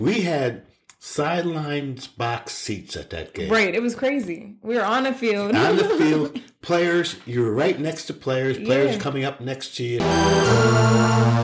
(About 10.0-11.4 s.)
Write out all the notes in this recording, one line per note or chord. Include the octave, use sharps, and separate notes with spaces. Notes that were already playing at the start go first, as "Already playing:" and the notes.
Already playing: E2 E3 G3
G6
A#2 A3 F6
A#2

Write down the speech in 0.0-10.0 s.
we had sidelines box seats at that game. Right. It was crazy. We were on the field. On the field, players, you were right next to players. Players Yeah. coming up next to you.